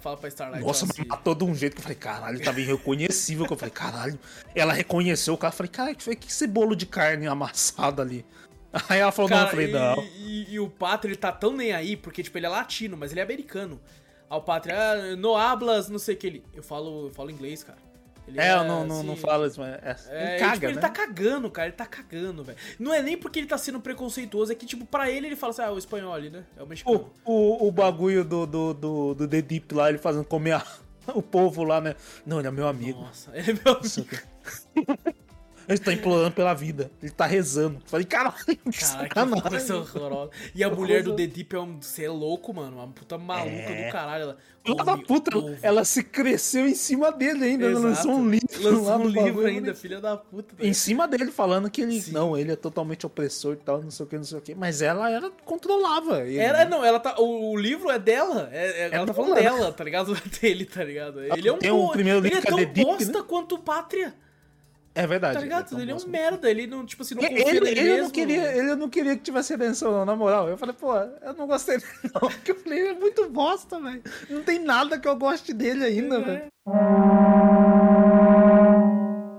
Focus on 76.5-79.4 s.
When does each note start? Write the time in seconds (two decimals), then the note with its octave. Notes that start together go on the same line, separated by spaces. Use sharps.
76.68 G3 G#3